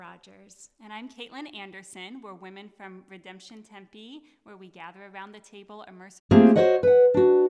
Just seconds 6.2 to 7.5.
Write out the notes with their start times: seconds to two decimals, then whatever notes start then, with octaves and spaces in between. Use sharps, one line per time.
6.31 A3 A#3 C4 F4 G4 G#4
6.56 F#4 A4 C5 C#5 D#5 F#5
6.83 B4 F#5
7.14 D4 F#4